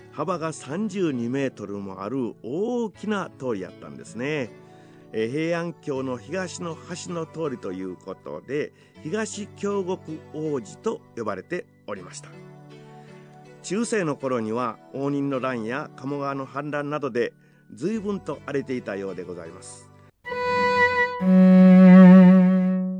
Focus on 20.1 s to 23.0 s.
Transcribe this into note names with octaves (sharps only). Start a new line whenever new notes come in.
B4
F#3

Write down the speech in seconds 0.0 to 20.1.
幅が32メートルもある大きな通りやったんですね。え平安京の東の端の通りということで、東京国王子と呼ばれておりました。中世の頃には応仁の乱や鴨川の氾濫などで随分と荒れていたようでございます。